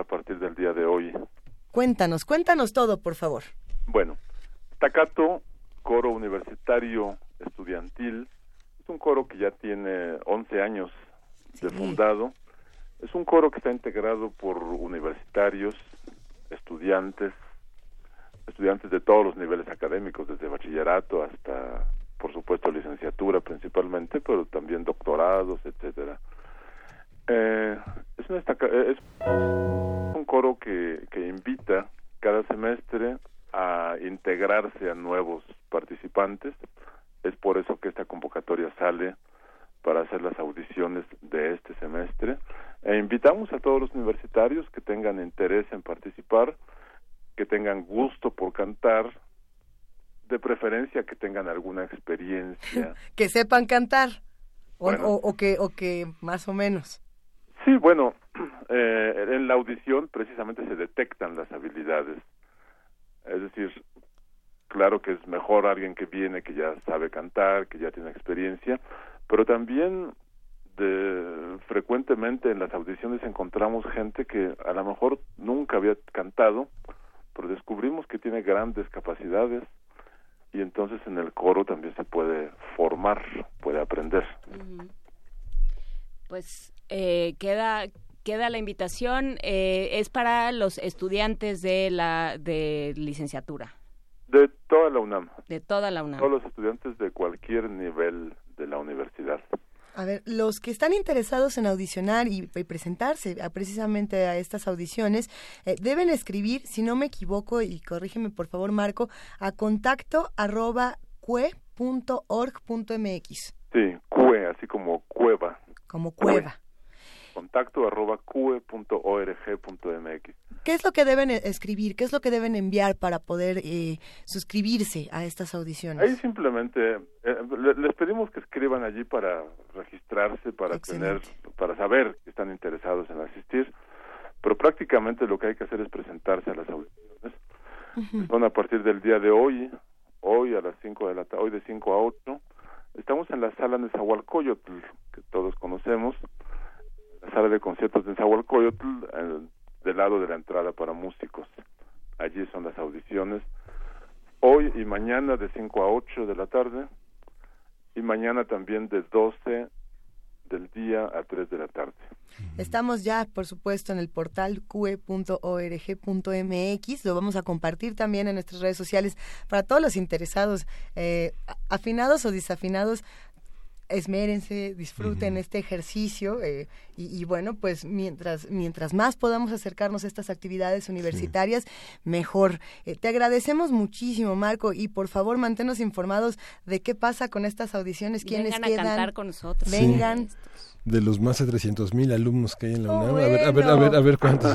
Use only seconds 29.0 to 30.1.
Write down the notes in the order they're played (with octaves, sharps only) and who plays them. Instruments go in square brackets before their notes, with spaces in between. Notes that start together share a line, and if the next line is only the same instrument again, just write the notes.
[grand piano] E5
F#2 F#3 B4 D#5
F#2 F#3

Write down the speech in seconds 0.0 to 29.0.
partir del día de hoy. Cuéntanos, cuéntanos todo, por favor. Bueno, Tacato, coro universitario estudiantil, es un coro que ya tiene 11 años de fundado. Es un coro que está integrado por universitarios, estudiantes, estudiantes de todos los niveles académicos, desde bachillerato hasta, por supuesto, licenciatura principalmente, pero también doctorados, etcétera. Eh, es, es